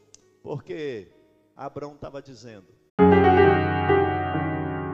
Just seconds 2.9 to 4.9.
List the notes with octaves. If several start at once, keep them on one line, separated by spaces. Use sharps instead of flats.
F#2 G#4
G4
F#4
G4
D#3
D#3 G4
D#3